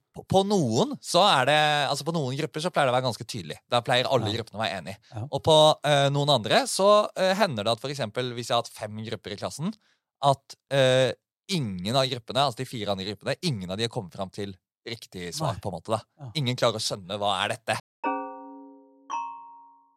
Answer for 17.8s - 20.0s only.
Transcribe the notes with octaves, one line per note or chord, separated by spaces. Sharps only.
C#4 G#4 C5 A#5
A#5 C6 C#6